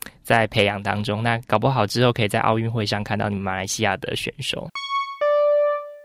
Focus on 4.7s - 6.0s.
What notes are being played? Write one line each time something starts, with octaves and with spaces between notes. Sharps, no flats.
C#6
D5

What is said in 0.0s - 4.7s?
在培养当中，那搞不好之后可以在奥运会上看到你们马来西亚的选手。